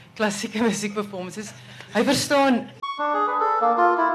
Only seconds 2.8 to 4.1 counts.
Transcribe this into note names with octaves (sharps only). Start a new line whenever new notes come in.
C#6
D4
G#4
B4
A4
A#3
F4
E4